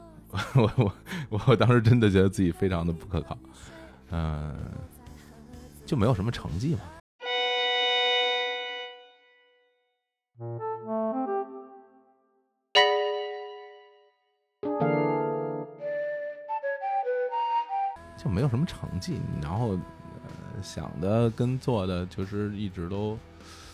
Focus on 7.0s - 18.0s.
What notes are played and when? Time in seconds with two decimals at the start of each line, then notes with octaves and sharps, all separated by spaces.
7.24 B4 F#5
10.37 A#2
10.60 A4
10.84 A3
11.13 C4
11.27 G4
12.75 G#4 D5 F#5 B5 A#6 B6
14.63 D4 G#4
14.80 D3 E3 A#3 D4 F5
15.80 D5
16.49 A5
16.63 C#5
16.81 G5
17.05 B4
17.31 A#5
17.70 G5